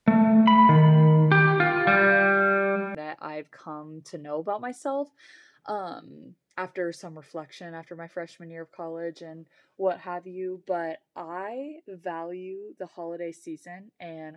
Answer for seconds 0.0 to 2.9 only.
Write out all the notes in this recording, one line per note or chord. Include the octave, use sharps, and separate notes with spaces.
A3
B5
D#3
G4
F4
G3